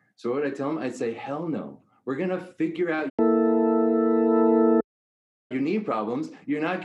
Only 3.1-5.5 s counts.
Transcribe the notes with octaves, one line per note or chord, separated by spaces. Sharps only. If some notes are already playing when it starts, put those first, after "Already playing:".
A#3 E4 A4